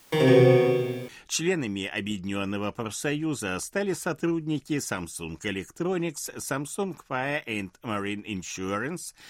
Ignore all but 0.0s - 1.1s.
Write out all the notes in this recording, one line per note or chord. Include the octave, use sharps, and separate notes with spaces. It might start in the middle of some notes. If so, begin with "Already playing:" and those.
D#3
C3
B2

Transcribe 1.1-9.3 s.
Членами объединенного профсоюза стали сотрудники Samsung Electronics, Samsung Fire and Marine Insurance,